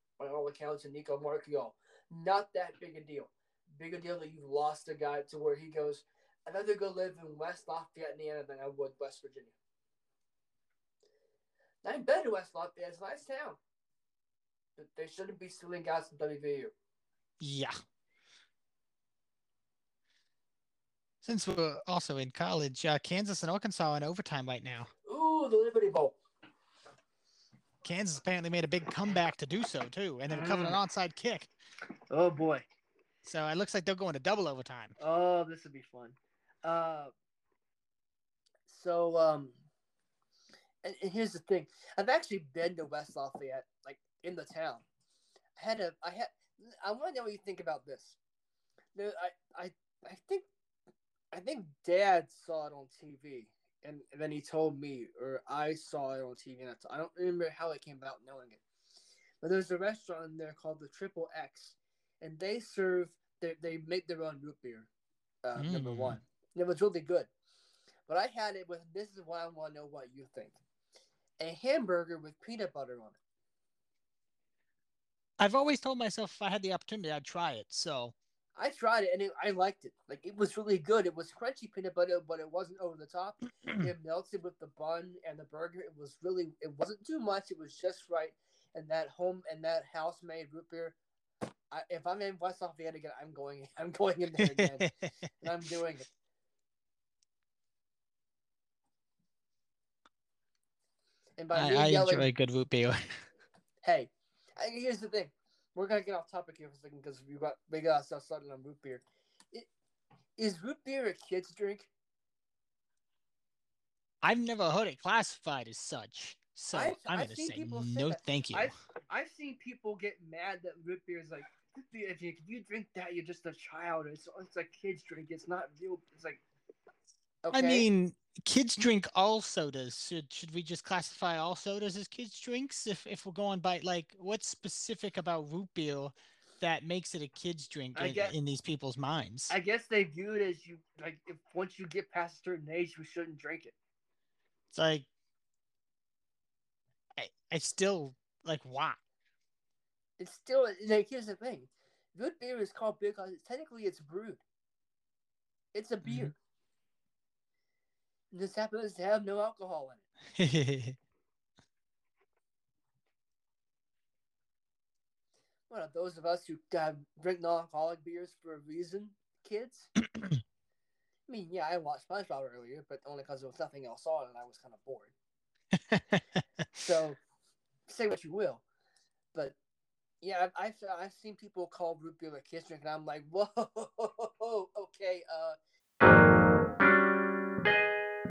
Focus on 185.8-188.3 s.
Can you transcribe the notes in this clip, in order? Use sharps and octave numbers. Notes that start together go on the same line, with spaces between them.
G#1 F2 F#3 A#3 B4
G3 C#4 D4 F#4
G#4 B4 D#5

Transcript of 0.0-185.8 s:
by all accounts in Nico Marchiol. Not that big a deal. Bigger deal that you've lost a guy to where he goes, I'd rather go live in West Lafayette, Indiana than I would West Virginia. I've been to West Lafayette. It's a nice town. But they shouldn't be stealing guys from WVU. Yeah. Since we're also in college, uh, Kansas and Arkansas are in overtime right now. Ooh, the Liberty Bowl. Kansas apparently made a big comeback to do so too, and then covered an mm. onside kick. Oh boy! So it looks like they're going to double overtime. Oh, this would be fun. Uh, so um, and, and here's the thing: I've actually been to West Lafayette, like in the town. I had a, I had, I want to know what you think about this. I, I, I think, I think Dad saw it on TV, and, then he told me, or I saw it on TV. And I don't remember how it came about knowing it. But there's a restaurant in there called the Triple X, and they serve, they, they make their own root beer. Uh, mm. Number one, and it was really good. But I had it with. This is why I want to know what you think a hamburger with peanut butter on it. I've always told myself if I had the opportunity, I'd try it. So I tried it and it, I liked it. Like it was really good. It was crunchy peanut butter, but it wasn't over the top. it melted with the bun and the burger. It was really. It wasn't too much. It was just right. And that home and that house made root beer. I, if I'm in West Lafayette again, I'm going. I'm going in there again, and I'm doing it. And by I, I yelling, enjoy a good root beer. hey, here's the thing. We're gonna get off topic here for a second because we got we got stuff started on root beer. It, is root beer a kid's drink? I've never heard it classified as such. So I've, I'm gonna say no, thank you. I've, I've seen people get mad that root beer is like, if you, if you drink that, you're just a child. It's it's a kid's drink. It's not real. It's like Okay. I mean, kids drink all sodas. Should should we just classify all sodas as kids drinks? If if we're going by like what's specific about root beer that makes it a kids drink in, get- in these people's minds? I guess they view it as you like if once you get past a certain age, you shouldn't drink it. It's like I I still like why? It's still like here's the thing, good beer is called beer because technically it's brewed. It's a beer. It just happens to have no alcohol in it. Well, those of us who uh, drink non-alcoholic beers for a reason, kids. I mean, yeah, I watched SpongeBob earlier, but only because there was nothing else on and I was kind of bored. So, say what you will, but yeah, I've I've, I've seen people call root beer a kiss drink, and I'm like, whoa, okay, uh,